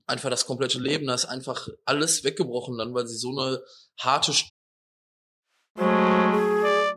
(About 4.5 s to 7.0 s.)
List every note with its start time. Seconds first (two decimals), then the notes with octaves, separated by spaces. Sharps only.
5.78 F#3 G#3 A3 C5
6.31 G#4
6.64 D5